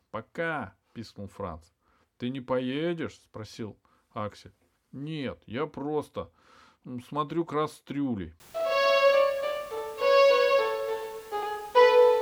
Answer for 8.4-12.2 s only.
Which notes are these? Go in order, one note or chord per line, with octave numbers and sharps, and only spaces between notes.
E5
C#5
E5
D5
D5
A4
B4 C#5
B4
A4
A4
G#4
A4 B4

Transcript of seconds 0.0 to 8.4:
«Пока!»— пискнул Франц. «Ты не поедешь?»— спросил Аксель. «Нет, я просто...» Смотрю кастрюли,